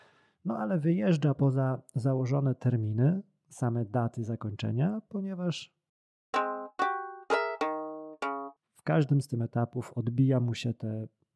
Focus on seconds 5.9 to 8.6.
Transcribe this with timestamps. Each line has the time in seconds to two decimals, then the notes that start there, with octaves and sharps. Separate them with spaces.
6.34 G#3 C4
6.79 F#4 G4
7.30 G#4 A#4 B4 E5
7.61 D#3
8.22 C#3